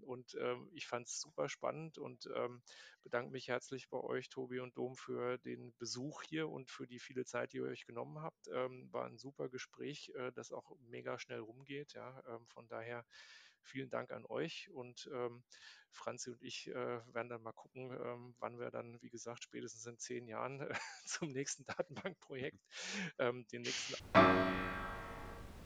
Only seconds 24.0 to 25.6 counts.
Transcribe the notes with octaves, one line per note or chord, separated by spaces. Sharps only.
G#1 F#2 E5 D6